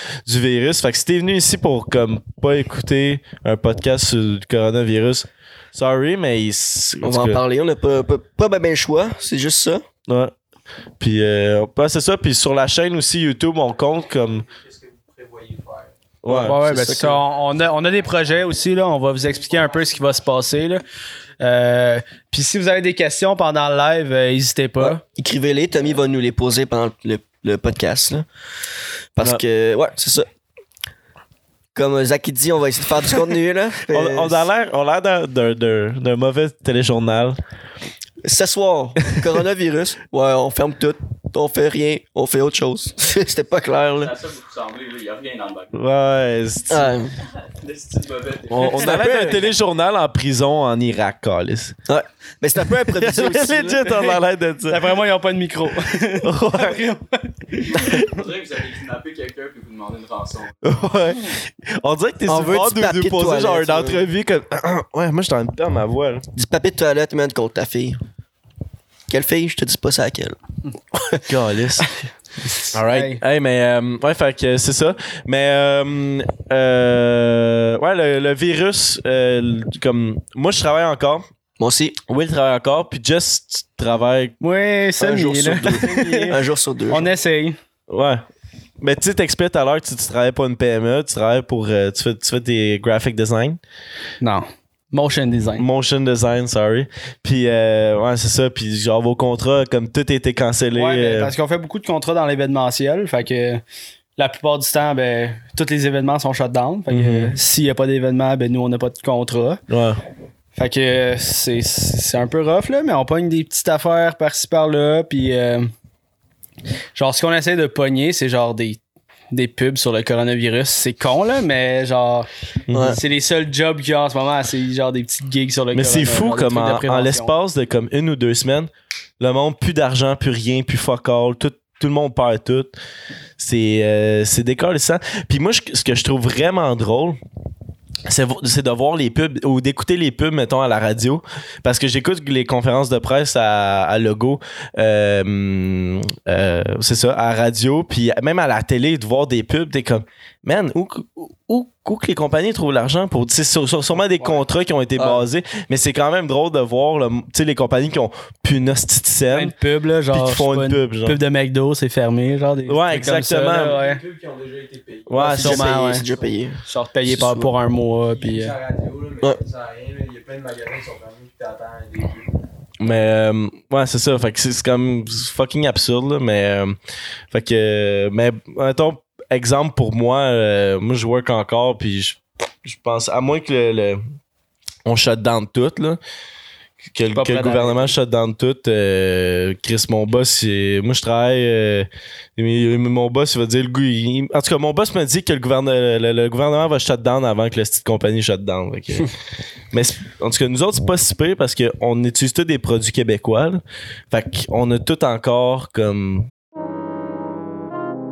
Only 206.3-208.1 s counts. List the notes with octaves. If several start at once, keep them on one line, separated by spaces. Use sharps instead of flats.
G2 E3 G#3 C#4 D#4
C3 E3 G#3 C4 D#4 F4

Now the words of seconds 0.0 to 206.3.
du virus. Fait que si t'es venu ici pour comme pas écouter un podcast sur le coronavirus, sorry, mais il- On va en parler, on n'a pas, pas, pas ben, ben le choix, c'est juste ça. Ouais. Puis euh, c'est ça. Puis sur la chaîne aussi YouTube, on compte comme. Ouais. Ouais, ouais, c'est ben, ça c'est ça. On, a, on a des projets aussi, là. On va vous expliquer un peu ce qui va se passer, là. Euh, Puis si vous avez des questions pendant le live, euh, n'hésitez pas. Ouais. Écrivez-les, Tommy va nous les poser pendant le, le podcast. Là. Parce Ouais. que, ouais, c'est ça. Comme Zach il dit, on va essayer de faire du contenu. Là. On, on a l'air, d'un mauvais téléjournal. Ce soir, coronavirus. Ouais, on ferme tout. On fait rien. On fait autre chose. C'était pas clair, là. Ça vous il n'y a rien dans le bac. Ouais. c'est- Ah. On, on a l'air d'un téléjournal en prison en Irak, Calis. ouais. Mais c'est un peu improvisé aussi. Legit, on a l'air de. D'après moi, ils n'ont pas de micro. Ouais. On dirait que vous avez kidnappé quelqu'un puis vous demandez une rançon. Ouais. On dirait que t'es sur le de nous de poser genre une entrevue comme. Ouais, moi j'étais en perdre ma voix. là. Du papier de toilette, man, contre ta fille. Quelle fille? Je te dis pas ça à quelle. Calice. Alright. Hey. Hey, mais euh, ouais, fait que c'est ça. Mais euh, euh, ouais, le, le virus, euh, comme moi je travaille encore. Moi aussi, Will travaille encore, puis Jess tu travailles. Oui, c'est un jour sur deux. un jour sur deux. On essaye. Ouais. Mais tu sais, t'expliques tout à l'heure que tu, tu travailles pour une PME, tu travailles pour. euh, tu, fais, tu fais des graphic design. Non. Motion design. Motion design, sorry. Puis, euh, ouais, c'est ça. Puis, genre, vos contrats, comme tout a été cancellé. Ouais, ben, euh, parce qu'on fait beaucoup de contrats dans l'événementiel. Fait que la plupart du temps, ben, tous les événements sont shut down. Fait que Mhm. euh, s'il n'y a pas d'événement, ben, nous, on n'a pas de contrat. ouais. Fait que euh, c'est, c'est un peu rough, là, mais on pogne des petites affaires par-ci par-là. Puis, euh, genre, ce qu'on essaie de pogner, c'est genre des, des pubs sur le coronavirus. C'est con, là, mais genre, Ouais. c'est les seuls jobs qu'il y a en ce moment. C'est genre des petites gigs sur le Mais c'est fou comme en, l'espace de comme une ou deux semaines, le monde, plus d'argent, plus rien, plus fuck all, tout, tout le monde perd tout. C'est euh, décalissant. Puis moi, je- ce que je trouve vraiment drôle, c'est de voir les pubs ou d'écouter les pubs, mettons, à la radio. Parce que j'écoute les conférences de presse à, Logo. euh, euh, c'est ça, à radio. Puis même à la télé, de voir des pubs, t'es comme, man, où, où, où, où que les compagnies trouvent l'argent pour, sur, sur- sûrement des contrats qui ont été Ah. basés, mais c'est quand même drôle de voir, là, tu sais, les compagnies qui ont plus une hostie de Plein scène, de pubs, là, genre. qui font une pub, genre. pub de McDo, c'est fermé, genre. Des Ouais, trucs comme exactement. ça, là, ouais. Des pubs qui ont déjà été payés. Ouais, c'est déjà sûrement, payé. ouais. C'est déjà payé. Genre payé C'est par, pour un mois, puis. Puis euh, à la radio, là, mais Ouais. ça sert à rien, là. Il y a plein de magasins qui sont fermés, puis t'attends des pubs. Mais euh, ouais, c'est ça. Fait que c'est c'est comme fucking absurde, là, mais euh, fait que mais mettons exemple pour moi, euh, moi je work encore puis je, je pense à moins que le, on shut down tout là. Que, le- que gouvernement shut down tout, euh, Chris, mon boss, il- moi je travaille, euh, mais- mon boss, il va dire, le goût, il- en tout cas, mon boss m'a dit que le, gouvernement le, le gouvernement va shut down avant que la petite compagnie shut down. Mais en tout cas, nous autres, c'est pas si pire parce qu'on utilise tous des produits québécois. là. Fait qu'on a tout encore comme